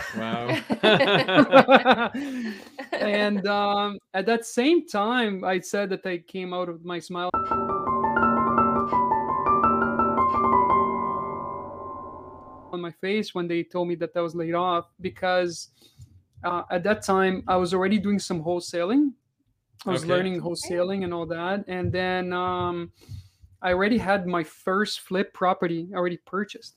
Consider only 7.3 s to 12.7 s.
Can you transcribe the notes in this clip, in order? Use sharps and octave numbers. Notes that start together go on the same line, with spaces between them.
E6
E6
D6
C6
A5
F6
E6
C6
D6
E6
D6
B5
A5
C6
D6
E6
F6
E6
C6
D6
C6
B5
C6